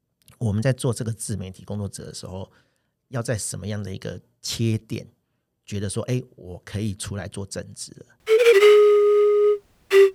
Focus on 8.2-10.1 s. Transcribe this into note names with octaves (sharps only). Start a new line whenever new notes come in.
A4
B4
A#4
G4
G#4
G4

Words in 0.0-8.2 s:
我们在做这个自媒体工作者的时候，要在什么样的一个切点，觉得说，哎，我可以出来做正职了？